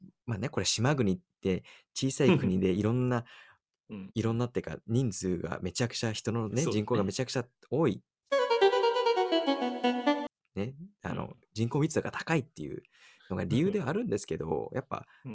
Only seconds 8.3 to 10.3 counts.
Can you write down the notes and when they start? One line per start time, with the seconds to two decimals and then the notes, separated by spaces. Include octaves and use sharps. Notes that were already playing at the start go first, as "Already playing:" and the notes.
8.32 C#5
8.39 B4
8.50 A#4
8.62 G4
8.73 B4
8.83 A#4
8.95 B4
9.06 A#4
9.17 F#4
9.32 E4
9.47 C#4
9.61 B3
9.84 B3
10.06 D4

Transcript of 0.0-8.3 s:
まあね、これ島国って小さい国でいろんな、うん。いろんなっていうか人数がめちゃくちゃ人のね、人口がめちゃくちゃ多い、